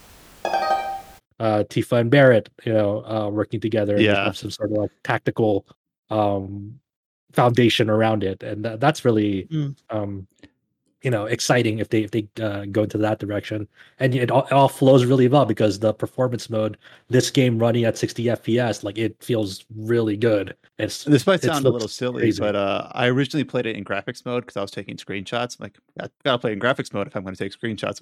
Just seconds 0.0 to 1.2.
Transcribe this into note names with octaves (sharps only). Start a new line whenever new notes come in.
G#5
G5
D#5
G5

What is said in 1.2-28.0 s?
uh, Tifa and Barrett, you know, uh, working together. Yeah, some sort of like tactical um, foundation around it, and th- that's really mm. um, you know exciting if they if they uh, go into that direction. And it all, it all, flows really well because the performance mode this game running at 60 fps like it feels really good. It's this might sound a little silly crazy. but uh, i originally played it in graphics mode because i was taking screenshots. I'm like i gotta play in graphics mode if i'm going to take screenshots of